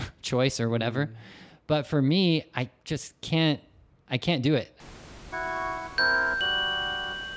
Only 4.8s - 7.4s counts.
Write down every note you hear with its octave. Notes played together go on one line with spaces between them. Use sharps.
E4 F#4 C#6
C4 E4 A#4 G6
G3 F#4 F#7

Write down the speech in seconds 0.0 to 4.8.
choice or whatever. But for me, I just can't. I can't do it.